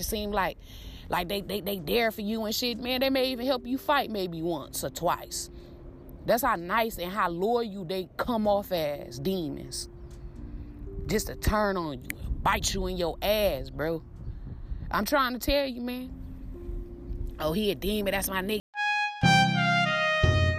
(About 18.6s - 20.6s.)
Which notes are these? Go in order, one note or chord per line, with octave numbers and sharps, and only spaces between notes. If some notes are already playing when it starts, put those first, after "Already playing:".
G#5
C3 E3 G3 G5
F5
D#5
F2 G#2 B2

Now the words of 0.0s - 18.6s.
it seem like like they they they there for you and shit. Man, they may even help you fight maybe once or twice. That's how nice and how loyal you they come off as demons. Just to turn on you bite you in your ass, bro. I'm trying to tell you, man. Oh, he a demon. That's my nigga.